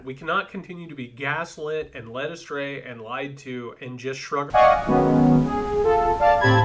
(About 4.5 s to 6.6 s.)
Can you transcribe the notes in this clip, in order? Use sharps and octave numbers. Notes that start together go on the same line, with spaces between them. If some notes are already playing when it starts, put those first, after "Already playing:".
D5 D#5 F5 F#5 G#5 C#6
D#3 F#3 G#3 B3 C#4
G#4
F4 A4
D5 F5 A5
A2 C4 G4 A5 B5 G#6